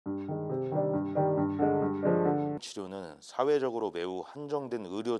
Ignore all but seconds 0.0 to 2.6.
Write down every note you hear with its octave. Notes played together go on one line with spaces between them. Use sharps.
G2
D#3 G#3
C3
D#3 G3 D4
G2
D#3 G3 D4 G4
G2
D3 G#3
G2
F3 G#3 D4
D3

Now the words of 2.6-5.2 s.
치료는 사회적으로 매우 한정된 의료